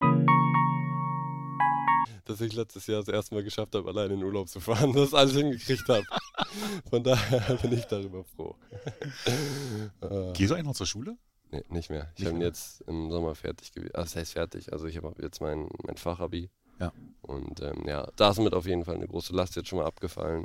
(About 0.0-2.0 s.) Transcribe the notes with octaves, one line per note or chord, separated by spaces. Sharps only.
C#3 E3 A#3 C#4 B5 D#6
A#5 C#6
A#5 C#6
G#5 B5
A#5 C#6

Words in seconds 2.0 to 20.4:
dass ich letztes Jahr das erste Mal geschafft habe, allein in den Urlaub zu fahren, dass ich alles hingekriegt habe. Von daher bin ich darüber froh. Gehst du eigentlich noch zur Schule? Nee, nicht mehr. Ich habe jetzt im Sommer fertig gewesen. Also, das heißt fertig. Also ich habe jetzt mein, mein Fachabi. Ja. Und ähm, ja, da ist mit auf jeden Fall eine große Last jetzt schon mal abgefallen.